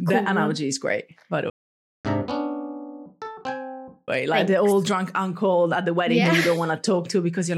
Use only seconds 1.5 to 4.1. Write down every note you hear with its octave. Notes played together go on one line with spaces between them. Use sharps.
G#2 C3 D4 E5 A#5
B3 C#4 D4
A4
C4 G5 G#5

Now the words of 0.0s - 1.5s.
cool analogy one. is great, by the